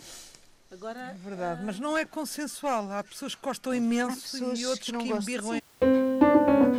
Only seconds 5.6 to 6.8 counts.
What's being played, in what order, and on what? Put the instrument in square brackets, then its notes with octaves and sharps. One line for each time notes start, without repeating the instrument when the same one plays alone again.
[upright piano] C4
D4
D4
C#4
B3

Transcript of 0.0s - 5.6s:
Agora, É verdade. Mas não é consensual. Há pessoas que gostam imenso pessoas e outros que que, não embirram sim.